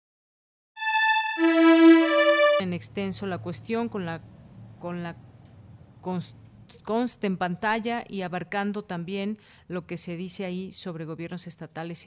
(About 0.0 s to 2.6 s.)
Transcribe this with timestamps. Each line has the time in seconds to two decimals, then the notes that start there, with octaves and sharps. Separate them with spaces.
0.75 A5
1.36 E4
1.99 D5